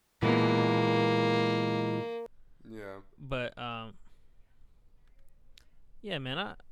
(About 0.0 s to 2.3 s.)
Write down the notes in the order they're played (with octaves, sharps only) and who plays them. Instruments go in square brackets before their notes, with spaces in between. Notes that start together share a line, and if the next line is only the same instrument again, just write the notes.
[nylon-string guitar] A#2 B3 [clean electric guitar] E3 G#3 [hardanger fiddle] A#3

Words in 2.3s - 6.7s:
Yeah. But um, yeah, man, I